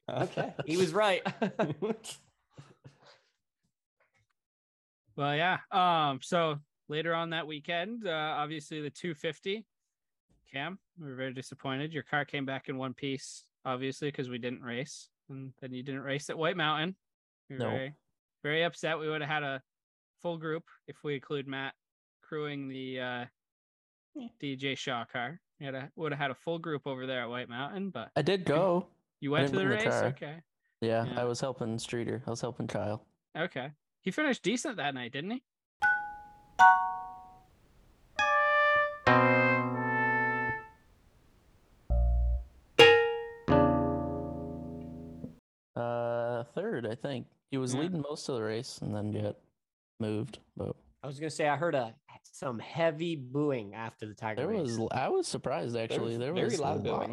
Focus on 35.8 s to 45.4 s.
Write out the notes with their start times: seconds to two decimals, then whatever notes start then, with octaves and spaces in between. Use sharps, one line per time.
35.82 G#5 F#6
36.59 F#5 A#5 C#6 F#6
38.19 D5 G#5
39.07 B2 C4 C5 D#5
39.75 A4
41.90 A#1
42.79 A#4 G#5
43.48 E2 C#3 D4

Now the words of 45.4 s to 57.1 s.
Uh, third, I think. He was Yeah. leading most of the race and then got moved. But I was gonna say I heard a some heavy booing after the Tiger there race. was, I was surprised actually. was There very was loud booing.